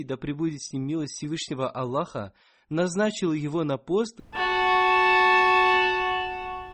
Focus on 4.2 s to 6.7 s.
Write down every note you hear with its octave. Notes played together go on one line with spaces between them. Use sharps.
F#4 A5